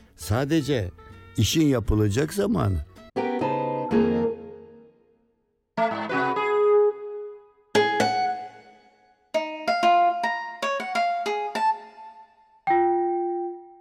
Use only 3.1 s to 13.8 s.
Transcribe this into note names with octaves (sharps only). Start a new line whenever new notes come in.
B3 C#4 G4 A#4 B4 G5
C#3 D#4 B4 C5 A5
F2 D#3 F3 A#3 G#4 A#4
A3
G#2
C3 F#4 B4
G#4
G#4
F#5
D#4
F5
F4
A#5
C#5
F#5
F5
G#4
A5
F4 G5